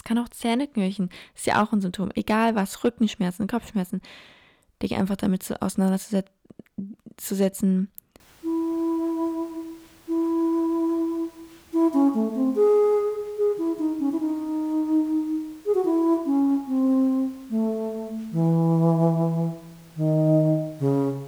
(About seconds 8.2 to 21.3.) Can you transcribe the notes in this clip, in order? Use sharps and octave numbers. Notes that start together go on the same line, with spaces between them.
E4
E4
E4
C#4
A3
C4
G#4
G#4
E4
D#4
C#4
E4
D#4
G#4
F#4
E4
C#4
C4
A3
E3
D#3
C#3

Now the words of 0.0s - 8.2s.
kann auch Zähneknirschen, ist ja auch ein Symptom. Egal was, Rückenschmerzen, Kopfschmerzen, dich einfach damit auseinanderzusetzen,